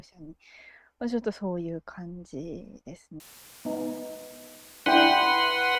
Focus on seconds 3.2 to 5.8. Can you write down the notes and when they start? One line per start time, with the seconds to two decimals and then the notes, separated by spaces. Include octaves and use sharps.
3.65 B3 D#4
4.86 D4 E4 B4 F#5 G5 C6